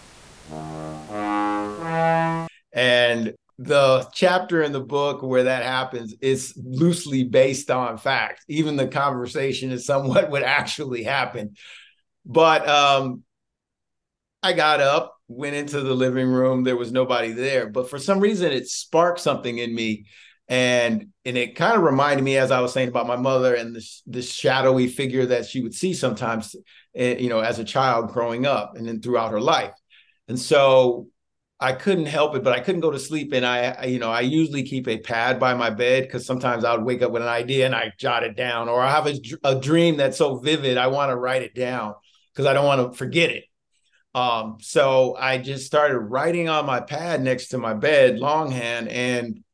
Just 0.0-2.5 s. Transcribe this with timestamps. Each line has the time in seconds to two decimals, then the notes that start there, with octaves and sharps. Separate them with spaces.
0.47 D#2
1.09 G#2
1.78 E3